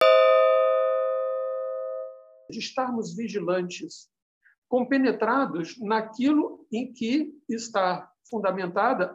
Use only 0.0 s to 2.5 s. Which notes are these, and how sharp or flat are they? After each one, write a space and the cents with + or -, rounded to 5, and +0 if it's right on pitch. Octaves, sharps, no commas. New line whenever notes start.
C5 +0 D#5 +40 D#6 +0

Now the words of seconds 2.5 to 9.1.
de estarmos vigilantes, compenetrados naquilo em que está fundamentada